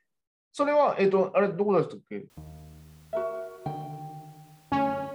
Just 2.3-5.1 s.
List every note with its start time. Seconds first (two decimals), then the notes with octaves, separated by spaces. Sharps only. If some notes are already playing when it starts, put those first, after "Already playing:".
2.37 D#2
3.13 F#4 A#4 E5
3.66 D3 D#3 G5
4.72 F#2 D3 A3 C#4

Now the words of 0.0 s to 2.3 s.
それは、えっ、と、あれ、どこだったっけ？